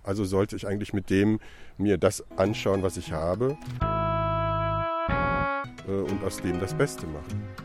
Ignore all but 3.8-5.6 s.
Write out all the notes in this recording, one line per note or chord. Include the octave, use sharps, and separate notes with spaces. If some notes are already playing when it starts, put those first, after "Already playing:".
G#1 E4
E1 A#1 D#2 C#4